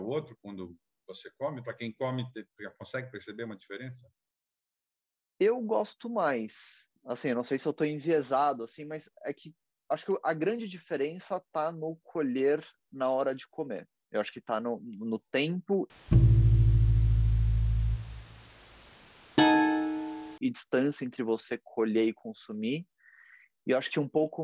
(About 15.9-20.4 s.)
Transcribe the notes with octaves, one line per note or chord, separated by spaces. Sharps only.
A1 B2
D#4 A4 F#5 G#5